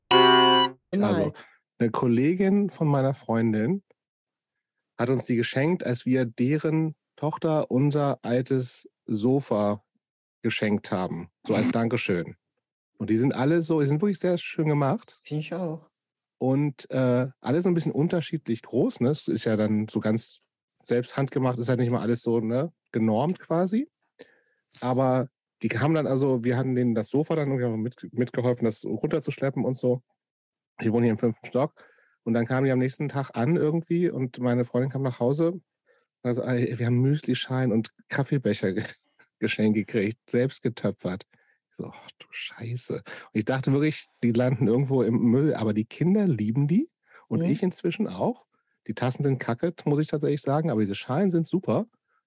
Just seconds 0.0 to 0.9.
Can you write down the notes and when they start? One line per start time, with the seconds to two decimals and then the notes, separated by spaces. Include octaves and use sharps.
0.11 C3 F#4 B5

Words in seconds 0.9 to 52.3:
Bemalt. Also eine Kollegin von meiner Freundin hat uns die geschenkt, als wir deren Tochter unser altes Sofa geschenkt haben. So als Dankeschön. Und die sind alle so, die sind wirklich sehr schön gemacht. Finde ich auch. Und äh, alle so ein bisschen unterschiedlich groß. Ne? Das ist ja dann so ganz selbst handgemacht, ist halt nicht mal alles so ne, genormt quasi. Aber die haben dann also, wir hatten denen das Sofa dann irgendwie mit, mitgeholfen, das runterzuschleppen und so. Die wohnen hier im fünften Stock. Und dann kamen die am nächsten Tag an irgendwie und meine Freundin kam nach Hause also, wir haben Müslischein und Kaffeebecher geschenkt gekriegt, selbst getöpfert. Ich so, ach du Scheiße. Und ich dachte wirklich, die landen irgendwo im Müll, aber die Kinder lieben die und mhm. ich inzwischen auch. Die Tassen sind kacke, muss ich tatsächlich sagen, aber diese Schalen sind super.